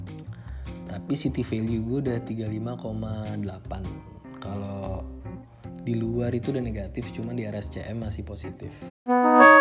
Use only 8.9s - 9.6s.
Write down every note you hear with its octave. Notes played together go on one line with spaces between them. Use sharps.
B3
D#4
C#5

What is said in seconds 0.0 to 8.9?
tapi city value gue udah 35,8 kalau di luar itu udah negatif cuman di RSCM masih positif.